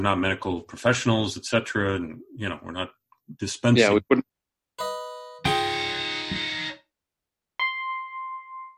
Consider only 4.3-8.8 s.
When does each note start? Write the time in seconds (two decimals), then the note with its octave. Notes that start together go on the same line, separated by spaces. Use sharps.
4.79 B4 D#5
5.45 D#4 F4 G#4 C#5 G5
7.59 C6